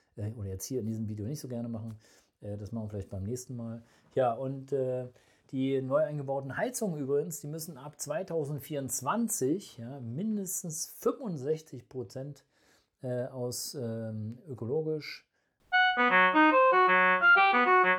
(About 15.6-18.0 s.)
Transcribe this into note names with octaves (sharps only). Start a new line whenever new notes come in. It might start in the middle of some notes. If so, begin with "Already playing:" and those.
F#5
B3
F#3
D#4
C5
F#4
F#3
F5
G4
B3
F#4
F#3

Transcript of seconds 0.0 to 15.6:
äh, oder jetzt hier in diesem Video nicht so gerne machen. Äh, das machen wir vielleicht beim nächsten Mal. Ja, und äh, die neu eingebauten Heizungen übrigens, die müssen ab 2024 ja, mindestens 65 Prozent äh, aus ähm, ökologisch